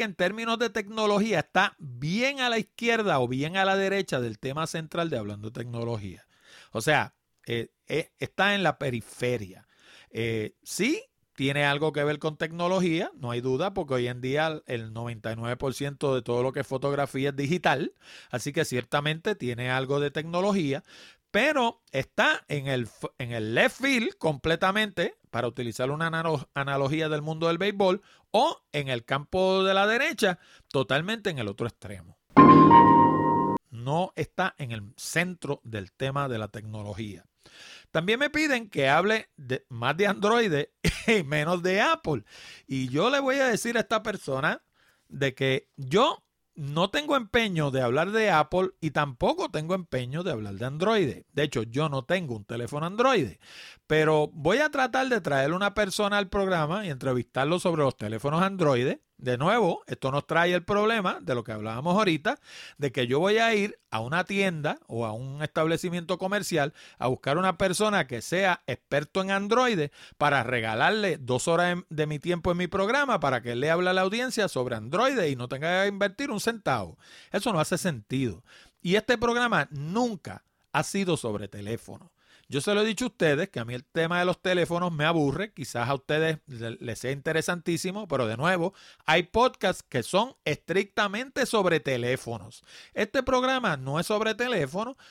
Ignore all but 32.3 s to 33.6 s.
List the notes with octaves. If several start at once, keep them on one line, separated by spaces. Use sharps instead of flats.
G2 D#3 A#3 D4 F4 C6
A#5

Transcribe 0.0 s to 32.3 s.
en términos de tecnología está bien a la izquierda o bien a la derecha del tema central de hablando de tecnología. O sea, eh, eh, está en la periferia. Eh, sí, tiene algo que ver con tecnología, no hay duda, porque hoy en día el 99% de todo lo que es fotografía es digital, así que ciertamente tiene algo de tecnología, pero está en el, en el left field completamente, para utilizar una analogía del mundo del béisbol, o en el campo de la derecha, totalmente en el otro extremo.